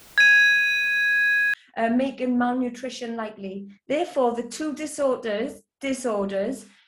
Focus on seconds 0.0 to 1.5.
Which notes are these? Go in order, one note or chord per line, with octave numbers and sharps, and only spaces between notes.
G#6 D#7